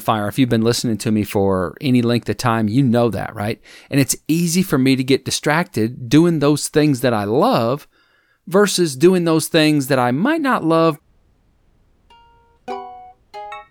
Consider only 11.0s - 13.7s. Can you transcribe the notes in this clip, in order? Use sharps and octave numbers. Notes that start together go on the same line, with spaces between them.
A#4
B3 G4 B4 F#5 C#6
G#4 D#5 C7
C#6 E6 A#6